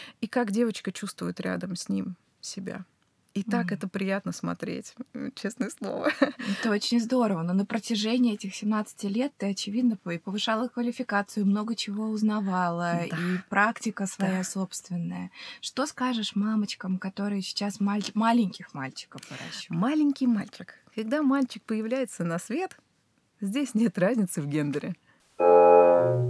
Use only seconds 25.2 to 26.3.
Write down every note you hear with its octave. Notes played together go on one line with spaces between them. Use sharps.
F2 A4 G#5
B2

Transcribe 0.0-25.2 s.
и как девочка чувствует рядом с ним себя. И так mm. это приятно смотреть, честное слово. Это очень здорово. Но на протяжении этих 17 лет ты, очевидно, повышала квалификацию, много чего узнавала, да. и практика своя да. собственная. Что скажешь мамочкам, которые сейчас маль... маленьких мальчиков выращивают? Маленький мальчик. Когда мальчик появляется на свет, Здесь нет разницы в гендере.